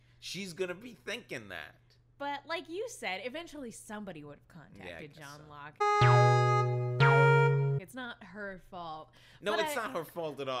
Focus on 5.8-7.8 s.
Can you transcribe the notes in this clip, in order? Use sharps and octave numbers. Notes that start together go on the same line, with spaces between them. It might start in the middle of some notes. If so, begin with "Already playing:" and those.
Already playing: G#4
B2
C#3 A#4